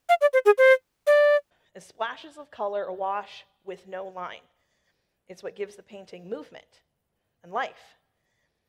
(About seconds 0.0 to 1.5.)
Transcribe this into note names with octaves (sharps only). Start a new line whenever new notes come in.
F5
D5
C5
G#4
C5
D5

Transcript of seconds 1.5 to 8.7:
is splashes of color awash with no line. It's what gives the painting movement and life.